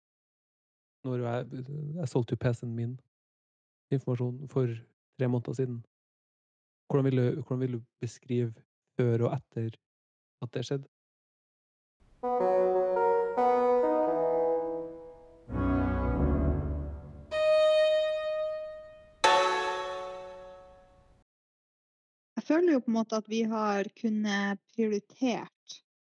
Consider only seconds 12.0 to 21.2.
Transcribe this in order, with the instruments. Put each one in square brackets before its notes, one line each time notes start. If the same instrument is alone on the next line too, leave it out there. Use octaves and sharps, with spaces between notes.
[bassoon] B3
F#3
F#3
A#4
B3
D#4
E3
[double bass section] B1 F#2 B3 C#4
F#1 D2
[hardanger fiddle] D#5
[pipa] F#3 F#4 A4 C#5